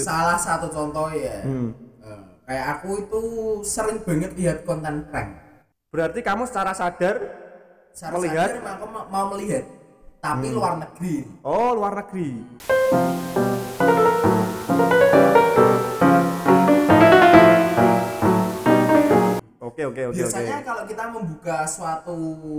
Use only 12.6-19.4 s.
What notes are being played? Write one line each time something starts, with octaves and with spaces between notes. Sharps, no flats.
C5
C3 F3
B2 G3
C#3 F3 B4
A#4
A4
A#4
A2 F#3
C#3 F3
A#4
B4
C#5
C#3 E3 G3 D5
A#4
B2 G3 A4
C#3 F3
C#3 F#3
D4
A2 F3 D#4
E4
F#4
F4
A2 F3 E4
A#2 F#3
A2 F#3
B2 G3 D#4
D#4
D4
A#2 F#3 G#4